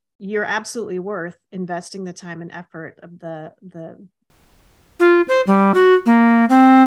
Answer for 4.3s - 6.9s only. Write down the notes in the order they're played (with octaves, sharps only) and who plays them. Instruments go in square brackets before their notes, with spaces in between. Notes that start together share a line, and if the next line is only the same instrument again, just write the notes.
[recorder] F4
C5
G3
F#4
A#3
C4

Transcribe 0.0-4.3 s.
you're absolutely worth investing the time and effort of the the